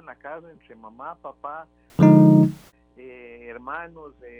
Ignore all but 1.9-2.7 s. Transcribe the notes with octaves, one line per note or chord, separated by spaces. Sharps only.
D3 F3 G#3 D#4